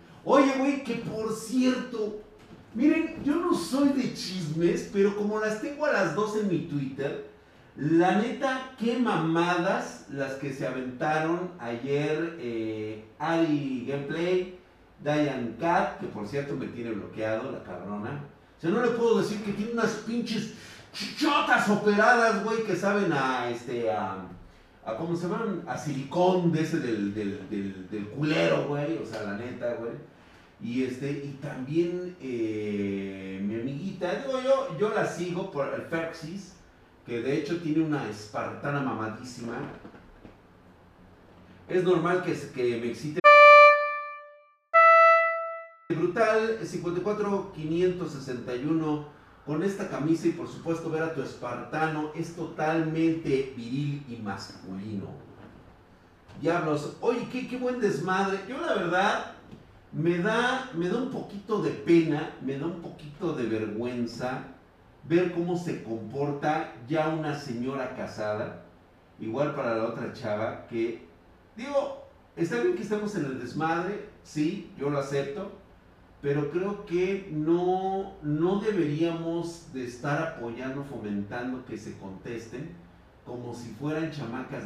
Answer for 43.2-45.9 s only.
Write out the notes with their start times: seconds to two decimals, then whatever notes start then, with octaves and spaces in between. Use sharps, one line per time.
43.25 D5
44.74 E5